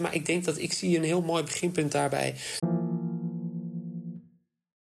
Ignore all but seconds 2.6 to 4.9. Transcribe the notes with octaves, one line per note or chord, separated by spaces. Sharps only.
E3 F3 A#3